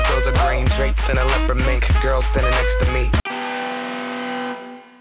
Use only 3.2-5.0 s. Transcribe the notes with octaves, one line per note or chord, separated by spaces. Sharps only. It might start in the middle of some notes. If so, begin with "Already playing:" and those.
B3 G4